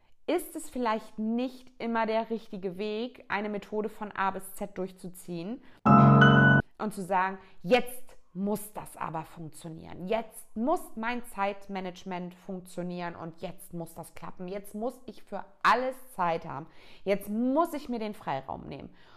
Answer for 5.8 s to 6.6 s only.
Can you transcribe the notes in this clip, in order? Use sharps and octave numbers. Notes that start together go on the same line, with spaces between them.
F#1 F#2 C#3 G#3 E6
F#6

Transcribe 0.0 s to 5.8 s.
ist es vielleicht nicht immer der richtige Weg, eine Methode von A bis Z durchzuziehen